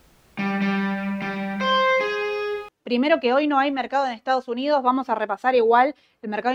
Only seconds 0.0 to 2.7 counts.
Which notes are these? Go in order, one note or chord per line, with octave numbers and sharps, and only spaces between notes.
G3
G3
G3
C5
G#4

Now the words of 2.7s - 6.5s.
Primero que hoy no hay mercado en Estados Unidos, vamos a repasar igual el mercado